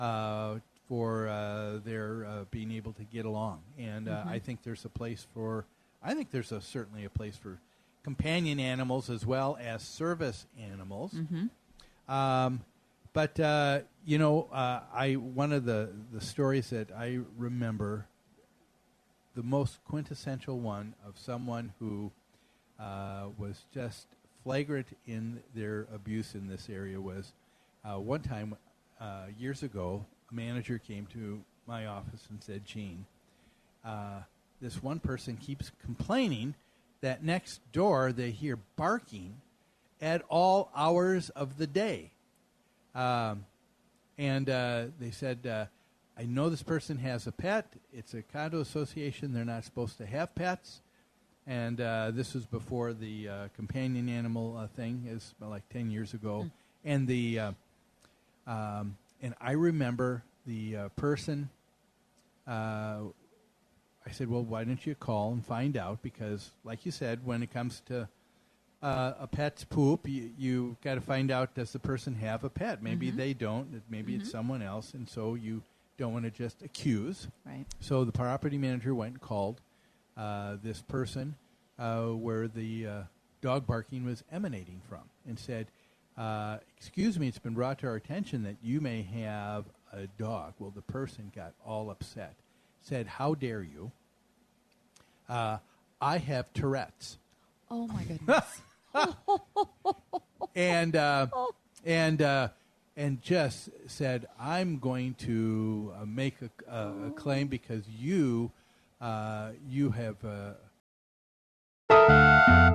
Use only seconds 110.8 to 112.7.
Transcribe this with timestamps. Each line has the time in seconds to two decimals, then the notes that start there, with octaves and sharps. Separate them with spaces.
111.90 A4 A#4 E5 D#6
112.08 D2 F5 F#5
112.47 F2 B3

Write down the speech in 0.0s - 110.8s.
Uh, for uh, their uh, being able to get along, and uh, Mhm. I think there's a place for. I think there's a, certainly a place for companion animals as well as service animals. Mhm. Um, but uh, you know, uh, I one of the the stories that I remember, the most quintessential one of someone who uh, was just flagrant in their abuse in this area was uh, one time uh, years ago. A manager came to my office and said, "Gene, uh, this one person keeps complaining that next door they hear barking at all hours of the day." Um, and uh, they said, uh, I know this person has a pet. It's a condo association. They're not supposed to have pets. And uh, this was before the uh, companion animal uh, thing, is like 10 years ago. And the uh, um, and I remember the uh, person. Uh, I said, "Well, why don't you call and find out?" Because, like you said, when it comes to uh, a pet's poop, you, you got to find out does the person have a pet? Maybe Mhm. they don't. Maybe it's Mhm. someone else, and so you don't want to just accuse. Right. So the property manager went and called uh, this person uh, where the uh, dog barking was emanating from, and said, uh, "Excuse me, it's been brought to our attention that you may have a dog." Well, the person got all upset. Said, "How dare you?" Uh, I have Tourette's oh my goodness and uh, and uh, and Jess said, "I'm going to uh, make a, a, a claim because you uh, you have uh,